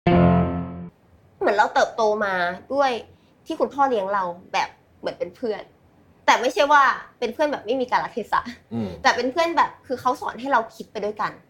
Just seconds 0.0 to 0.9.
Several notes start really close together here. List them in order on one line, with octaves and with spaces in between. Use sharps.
F3 C3 F2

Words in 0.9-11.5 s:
เหมือนเราเติบโตมาด้วยที่คุณพ่อเลี้ยงเราแบบเหมือนเป็นเพื่อนแต่ไม่ใช่ว่าเป็นเพื่อนแบบไม่มีการรัเทศะอืมแต่เป็นเพื่อนแบบคือเขาสอนให้เราคิดไปด้วยกัน